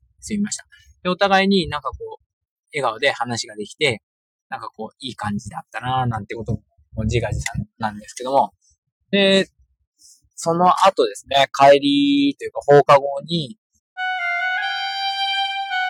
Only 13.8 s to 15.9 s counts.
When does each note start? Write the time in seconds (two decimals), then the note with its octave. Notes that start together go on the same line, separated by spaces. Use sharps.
13.97 F#5
14.18 F5
14.40 F#5
14.57 G#5
14.62 G5
15.70 F#5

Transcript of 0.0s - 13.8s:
済みました。で、お互いになんかこう、笑顔で話ができて、なんかこう、いい感じだったななんてことも、もう自画自賛なんですけども、で、その後ですね、帰りというか放課後に、